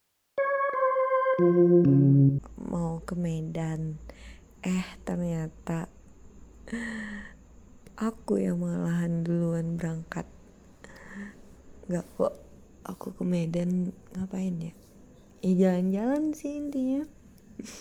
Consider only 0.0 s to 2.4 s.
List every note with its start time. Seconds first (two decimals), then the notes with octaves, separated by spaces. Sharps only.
0.38 C#5
0.73 C5
1.39 F3
1.85 C#3